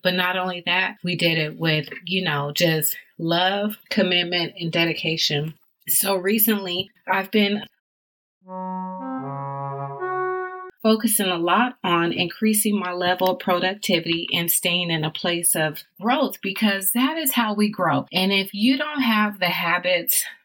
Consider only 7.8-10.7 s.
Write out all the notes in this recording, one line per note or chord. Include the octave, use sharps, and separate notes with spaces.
F#3
C4
C#3
F#4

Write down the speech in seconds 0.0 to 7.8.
But not only that, we did it with, you know, just love, commitment, and dedication. So recently, I've been